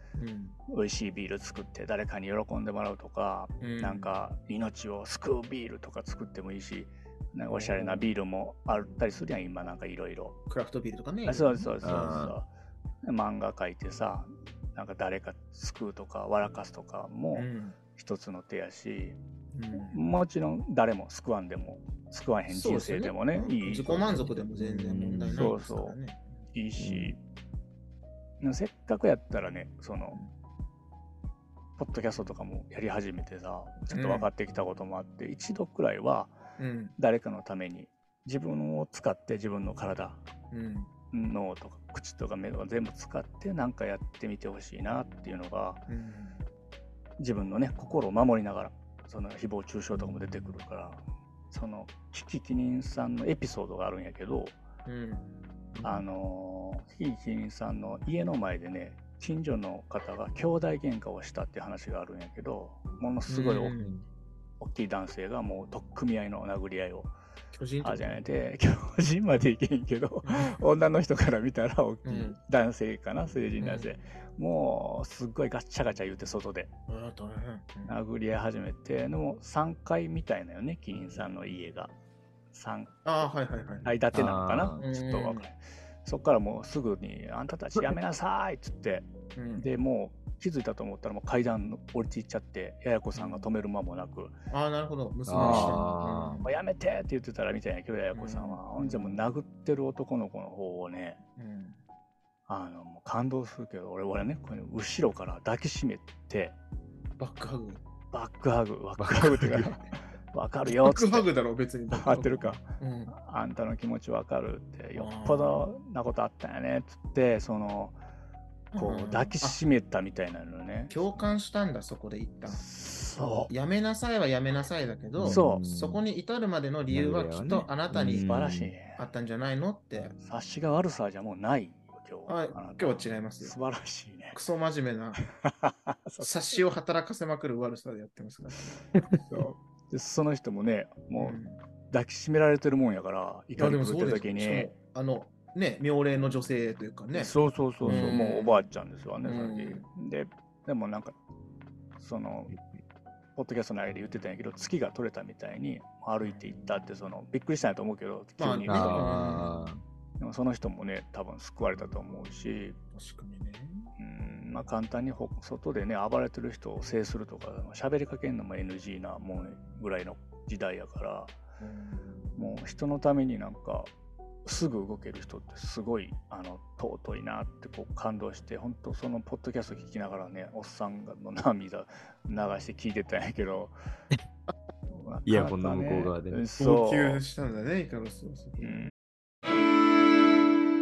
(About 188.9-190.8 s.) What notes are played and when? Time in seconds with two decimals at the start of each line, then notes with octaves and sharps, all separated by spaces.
189.44 A3 D4 E4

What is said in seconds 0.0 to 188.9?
うん。美味しいビール作って誰かに喜んでもらうとか、うん。なんか命を救うビールとか作ってもいいしなんかおしゃれなビールもあったりするやん今なんかいろいろ。クラフトビールとかね。そうそうそうあそう。漫画描いてさなんか誰か救うとか笑かすとかもうん一つの手やし、うん。もちろん誰も救わんでも救わへん人生でもねそうすよいい自己満足でも全然問題ないですからね。いいし、せっかくやったらねそのポッドキャストとかもやり始めてさちょっと分かってきたこともあって、一度くらいはうん。誰かのために自分を使って自分の体うん脳とか口とか目とか全部使って何かやってみてほしいなっていうのがうん。自分のね心を守りながらその誹謗中傷とかも出てくるからそのキキキリンさんのエピソードがあるんやけど、うん。あのーキキキリンさんの家の前でね近所の方が兄弟喧嘩をしたっていう話があるんやけどものすごい大きい男性がもう取っ組み合いの殴り合いを巨人とか。始めて巨人までいけんけど女の人から見たら大きいうん。男性かな成人男性、もうすっごいガッチャガチャ言って外で。殴り合い始めてでも3階みたいなよねキリンさんの家が。3あはいはいはい。階建てなのかあなー。ちょっと分かるそっからもうすぐに「あんたたちやめなさい」っつって。うん。でもう気づいたと思ったらもう階段降りていっちゃってややこさんが止める間もなくああ、なるほど。娘にしてやめてって言ってたらみたいなけど、ややこさんは。ほんじゃもう殴ってる男の子の方をね、うんあの、もう感動するけど、俺、俺ね、これ後ろから抱きしめて、バックハグ。バックハグ、バックハグってか、わかるよバッっつって。クハグだろ、別に。合ってるか。うん。あんたの気持ちわかるって、よっぽどなことあったんやねっつって、その、こう抱きしめたみたいなのね。共感したんだ、そこで一旦。そやめなさいはやめなさいだけど、そうそこに至るまでの理由はきっとあなたう。に素晴らしいねあ。ったんじゃないのって。察しが悪さじゃもうないよ、今あ日は。今日は違いますよ。素晴らしいね。クソ真面目な、そう察しを働かせまくる悪さでやってますから。そうでその人もねもう抱きしめられてるもんやから怒り狂ってる時にあの、ね、妙齢の女性というかね。そうそうそうそう、うん。もうおばあちゃんですわね、うん。さっき。ででもなんかそのポッドキャストの間で言ってたんやけど月が取れたみたいに歩いていったってそのびっくりしたんやと思うけど急に、まあそのあでもその人もね多分救われたと思うし。確かにね。うん。まあ簡単にほ外でね暴れてる人を制するとか喋りかけるのも NG なもんぐらいの時代やから もう人のためになんかすぐ動ける人ってすごいあの尊いなってこう感動して本当そのポッドキャスト聞きながらねおっさんの涙流して聞いてたんやけど。イヤホンの向こう側でしたんだね、イカロス